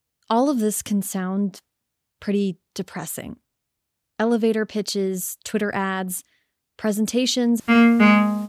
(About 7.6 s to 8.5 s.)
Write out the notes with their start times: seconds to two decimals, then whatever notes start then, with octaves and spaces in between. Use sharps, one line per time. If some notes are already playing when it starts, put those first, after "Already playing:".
7.68 A#3
8.00 G#3